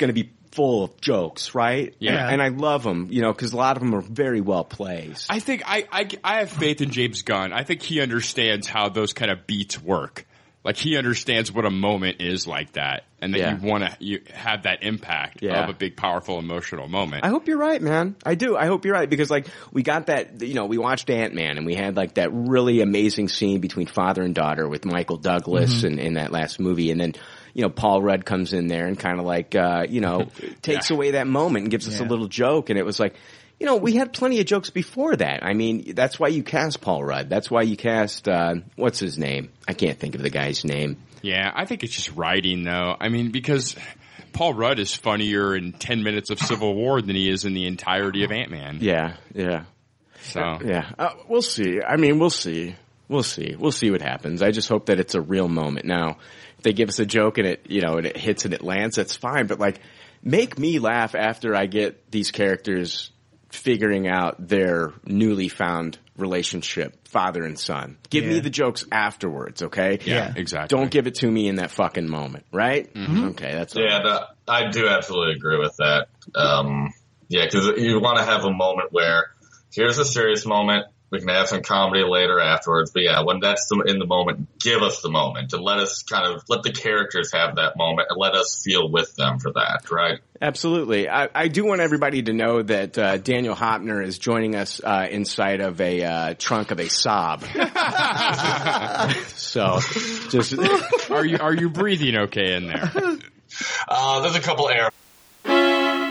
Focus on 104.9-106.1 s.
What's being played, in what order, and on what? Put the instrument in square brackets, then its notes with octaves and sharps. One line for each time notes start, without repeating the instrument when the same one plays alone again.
[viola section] C#4 F4 E5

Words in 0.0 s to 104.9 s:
going to be full of jokes, right? Yeah. And, and I love them, you know, because a lot of them are very well placed. I think I, I I have faith in James Gunn. I think he understands how those kind of beats work. Like he understands what a moment is like that, and that Yeah. you want to you have that impact Yeah. of a big, powerful, emotional moment. I hope you're right, man. I do. I hope you're right because like we got that, you know, we watched Ant Man and we had like that really amazing scene between father and daughter with Michael Douglas Mm-hmm. in, in that last movie, and then you know Paul Rudd comes in there and kind of like uh, you know takes Yeah. away that moment and gives us a little joke, and it was like. You know, we had plenty of jokes before that. I mean, that's why you cast Paul Rudd. That's why you cast, uh, what's his name? I can't think of the guy's name. Yeah, I think it's just writing though. I mean, because Paul Rudd is funnier in ten minutes of Civil War than he is in the entirety of Ant Man. Yeah, yeah. So Yeah, uh, we'll see. I mean, we'll see. We'll see. We'll see what happens. I just hope that it's a real moment. Now, if they give us a joke and it, you know, and it hits and it lands, that's fine. But like, make me laugh after I get these characters figuring out their newly found relationship, father and son. Give me the jokes afterwards, okay? yeah, exactly. Don't give it to me in that fucking moment, right? Okay, that's all Yeah, right. no, I do absolutely agree with that. Um, yeah, because you want to have a moment where here's a serious moment. We can have some comedy later afterwards, but yeah, when that's the, in the moment, give us the moment and let us kind of let the characters have that moment and let us feel with them for that, right? Absolutely. I, I do want everybody to know that uh, Daniel Hoeppner is joining us uh, inside of a uh, trunk of a Saab. so, just are you are you breathing okay in there? Uh, there's a couple air